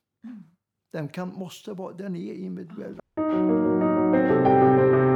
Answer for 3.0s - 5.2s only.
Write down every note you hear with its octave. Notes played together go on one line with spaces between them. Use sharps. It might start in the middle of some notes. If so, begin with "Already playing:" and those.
D#4
F#3
A#3
F#3
D#4
F#3
C4 C5
C3 A4
G3 G5
C3
C4
C3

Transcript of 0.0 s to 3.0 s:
Mm. Den kan, måste vara, den är individuell.